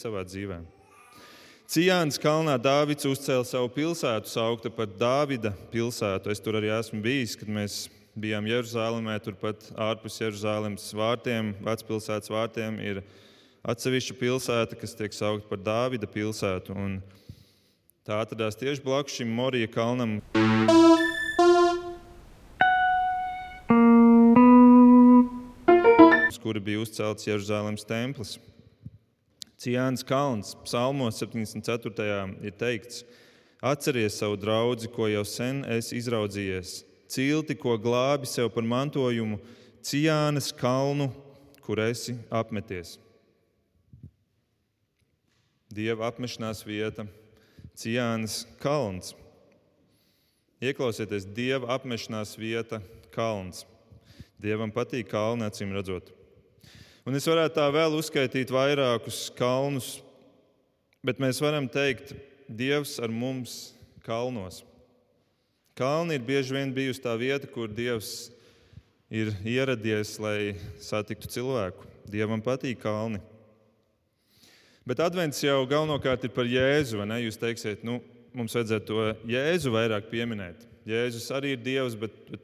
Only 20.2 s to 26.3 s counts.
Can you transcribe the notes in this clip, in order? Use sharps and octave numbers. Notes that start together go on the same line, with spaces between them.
A2
E4
A6
F4
F#5
A#3
B3
F4
A#4
E4
A6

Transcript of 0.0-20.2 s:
savā dzīvēm. Cijānas kalnā Dāvids uzcēla savu pilsētu, saukta par Dāvida pilsētu. Es tur arī esmu bijis, kad mēs bijām Jeruzalemē. Turpat ārpus Jeruzalemes vārtiem, vecpilsētas vārtiem, ir atsevišķa pilsēta, kas tiek saukta par Dāvida pilsētu. Un tā atradās tieši blakus šim Morija kalnam,